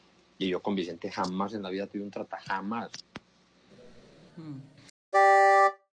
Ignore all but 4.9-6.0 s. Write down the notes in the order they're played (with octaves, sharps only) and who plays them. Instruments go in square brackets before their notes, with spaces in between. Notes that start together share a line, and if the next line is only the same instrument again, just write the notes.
[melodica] G4 D5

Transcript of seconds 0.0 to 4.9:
y yo con Vicente jamás en la vida tuve un trata, jamás. Mm.